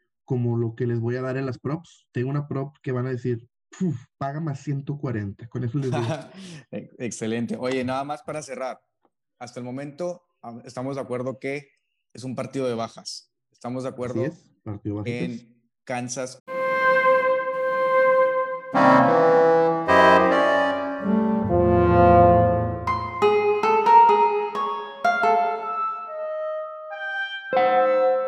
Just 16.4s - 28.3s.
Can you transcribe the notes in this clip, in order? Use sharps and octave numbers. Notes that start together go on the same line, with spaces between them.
C5
C5
C3 D#3 G3 A#3 C4 C#4
E3
F#2 E4 G4 C5 D#5
C#4 D5
G3 A3
E2 A2 F3
C6
G#4
A4
A#4
G#4
C#5
F5
A4
E6
D#5
G5
C5 F#5 E6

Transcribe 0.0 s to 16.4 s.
como lo que les voy a dar en las props. Tengo una prop que van a decir, paga más 140. Con eso les digo. Excelente. Oye, nada más para cerrar. Hasta el momento estamos de acuerdo que es un partido de bajas. Estamos de acuerdo en Kansas